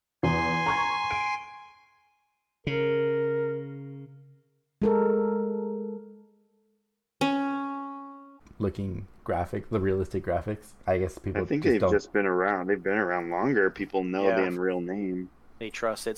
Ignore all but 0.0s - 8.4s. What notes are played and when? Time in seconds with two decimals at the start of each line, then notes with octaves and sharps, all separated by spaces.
0.23 E2 G#5 C6
0.66 A#5 C#6 G#6
1.11 D7
2.67 C#3 A#4
4.82 G#3 A4 A#4
7.21 C#4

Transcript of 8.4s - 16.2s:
looking graphic, the realistic graphics. I guess people I think just they've don't. just been around. They've been around longer. People know Yeah. the Unreal name They trust it.